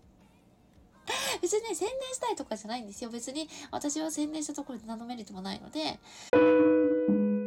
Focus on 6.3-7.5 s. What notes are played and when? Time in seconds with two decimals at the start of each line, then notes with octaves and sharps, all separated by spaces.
6.33 D#4 B4
6.58 D#4
6.84 D#4
7.08 G#3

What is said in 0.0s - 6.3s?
別にね、宣伝したいとかじゃないんですよ。別に私は宣伝したところで何のメリットもないので、